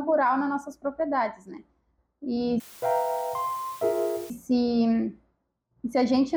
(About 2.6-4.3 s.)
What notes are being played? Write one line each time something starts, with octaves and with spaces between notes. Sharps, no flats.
B4 E5 F5 G5 A#5
C6
F4 G#4 A#4 E5